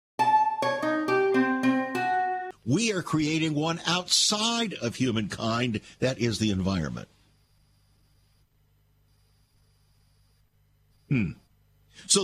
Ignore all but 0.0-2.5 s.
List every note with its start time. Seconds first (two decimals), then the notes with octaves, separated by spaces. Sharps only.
0.19 A5
0.62 C#5
0.82 D#4
1.08 G4
1.34 C4
1.63 C4
1.95 F#4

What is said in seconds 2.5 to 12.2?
We are creating one outside of humankind. That is the environment. Hmm. So